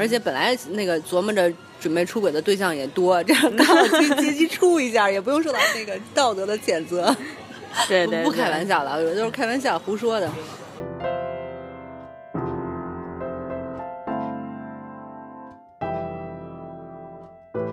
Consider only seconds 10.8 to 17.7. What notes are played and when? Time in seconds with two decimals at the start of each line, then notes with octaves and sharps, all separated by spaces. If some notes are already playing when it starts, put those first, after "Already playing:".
Already playing: E2 C3 F3 B4 D5
11.00 F5
11.04 C5 E5
12.34 F1 E2 C3 F3
13.20 C5 E5
13.50 C5 E5
13.79 F5 A5
14.07 G2 D3 A3 C4 E4 F5 A5
15.81 F1 F2 E3 G3 E5 G5
17.54 A2 E3 G4 B4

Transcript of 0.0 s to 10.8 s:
而且本来那个琢磨着准备出轨的对象也多，这样刚好接接机出一下，也不用受到那个道德的谴责。对对，不开玩笑了，有的都是开玩笑胡说的。